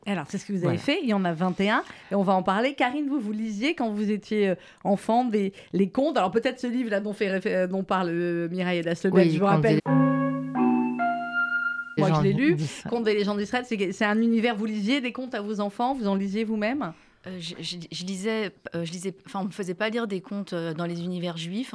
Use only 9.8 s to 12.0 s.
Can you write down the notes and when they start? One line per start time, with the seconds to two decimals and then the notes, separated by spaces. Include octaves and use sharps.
9.86 D#3 C4 C5 C#5
10.55 B3 D#4 F#4 A5
10.99 F5 F6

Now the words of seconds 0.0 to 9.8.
Alors, c'est ce que vous avez fait. Il y en a 21 et on va en parler. Karine, vous, vous lisiez quand vous étiez euh, enfant des, les contes. Alors, peut-être ce livre-là dont, fait, euh, dont parle euh, Mireille Dasselbel, je vous rappelle,